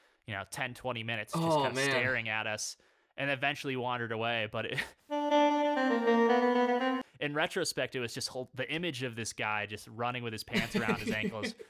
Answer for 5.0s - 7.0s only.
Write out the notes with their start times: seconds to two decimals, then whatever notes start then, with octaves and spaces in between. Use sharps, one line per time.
5.11 D4
5.31 D4
5.50 D4
5.64 D4
5.76 C4
5.90 A#3
6.06 A#3
6.29 B3
6.41 B3
6.55 B3
6.67 B3
6.80 C4